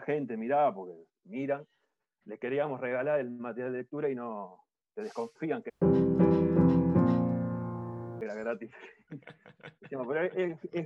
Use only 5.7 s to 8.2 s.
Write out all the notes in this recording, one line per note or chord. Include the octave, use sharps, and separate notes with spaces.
F2 C3 E3 G3 C4
F2 E3 G3
F2 C3 E3
A#2 F3 C4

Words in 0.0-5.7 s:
gente, miraba, porque miran, le queríamos regalar el material de lectura y no, se desconfían que